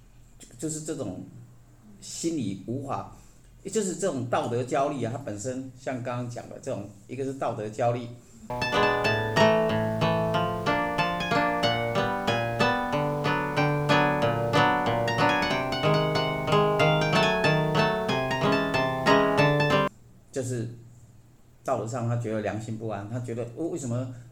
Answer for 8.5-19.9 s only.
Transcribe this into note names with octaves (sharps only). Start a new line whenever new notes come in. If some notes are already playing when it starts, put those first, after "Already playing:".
Already playing: B2
A5
G#3 B3 D4
A5
A2 A5
E3 A3 A#5
A2
E3 A3
F3
A#3 D4
F3 A5
G#5
A#3 D4
A#2 F#5
G3 B3
A#2 G#5
G3 B3 A5
D3
F#3 B3 D4
D3 G5
F#3 B3 D4 G#5
A#2
F#3 B3 D4
A#2
A#5
F#3 B3 D4
G#5
F#5
C3 G5
F#5
D#3 G#3
F#5
C3 F#5
D#3 G#3
D#3 F5
G5
F#3 A3 A5
G#5
D#3 A5
F#3 A3 A5
C3 G#5
A#5
E3 G#3 C#4
A5
C3 A5
E3 G#3 C#4 A#5
D3 A5
A5
G3 C4